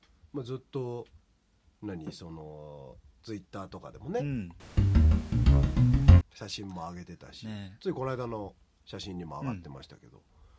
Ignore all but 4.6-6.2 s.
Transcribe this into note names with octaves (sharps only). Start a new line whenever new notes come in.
G2
D#2
G3
A#1
C#2
D#3
B2
C#3
F2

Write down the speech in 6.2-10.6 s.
写真も上げてたし、ね。ついこの間の写真にも上がってましたけど、